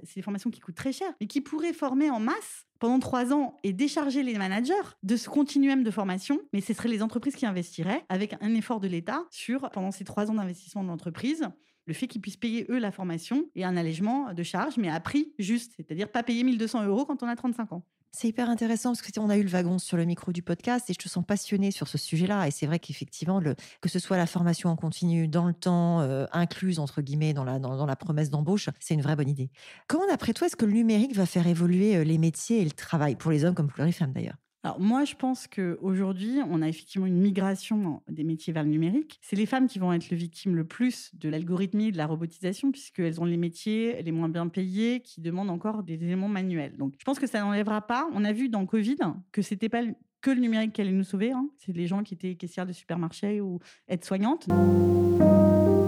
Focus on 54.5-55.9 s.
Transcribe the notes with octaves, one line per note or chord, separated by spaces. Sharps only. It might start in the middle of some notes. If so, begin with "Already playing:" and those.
Already playing: G2 F3 F4
G2 F3 D#4
G4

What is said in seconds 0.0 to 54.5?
C'est des formations qui coûtent très cher, mais qui pourraient former en masse pendant trois ans et décharger les managers de ce continuum de formation, mais ce seraient les entreprises qui investiraient avec un effort de l'État sur, pendant ces trois ans d'investissement de l'entreprise, le fait qu'ils puissent payer eux la formation et un allègement de charges, mais à prix juste, c'est-à-dire pas payer 1200 euros quand on a 35 ans. C'est hyper intéressant parce que on a eu le wagon sur le micro du podcast et je te sens passionné sur ce sujet-là. Et c'est vrai qu'effectivement, que ce soit la formation en continu dans le temps, euh, incluse entre guillemets dans la, dans, dans la promesse d'embauche, c'est une vraie bonne idée. Comment, d'après toi, est-ce que le numérique va faire évoluer euh, les métiers et le travail pour les hommes comme pour les femmes d'ailleurs? Alors moi, je pense qu'aujourd'hui, on a effectivement une migration des métiers vers le numérique. C'est les femmes qui vont être le victime le plus de l'algorithmie et de la robotisation, puisqu'elles ont les métiers les moins bien payés, qui demandent encore des éléments manuels. Donc je pense que ça n'enlèvera pas. On a vu dans Covid que c'était pas que le numérique qui allait nous sauver. Hein. C'est les gens qui étaient caissières de supermarché ou aides-soignantes.